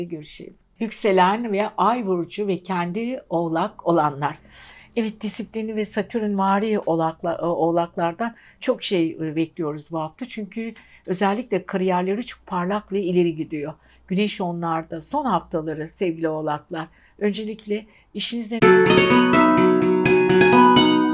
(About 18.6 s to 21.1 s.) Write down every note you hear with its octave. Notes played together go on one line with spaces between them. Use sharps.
F#3 A4
F#3 D#5
C#5
B3
D#4 E5
F#3
F#3
F#3 G#5
F#3
G#5
B3
D#4 F#5